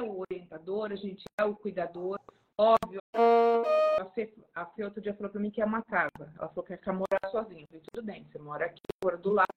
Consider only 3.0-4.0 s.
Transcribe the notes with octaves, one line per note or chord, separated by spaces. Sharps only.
A#3
D#5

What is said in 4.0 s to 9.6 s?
a Fê, a Fê outro dia falou para mim que é uma casa. Ela falou que quer morar sozinha. Eu falei, tudo bem, você mora aqui, mora do lado,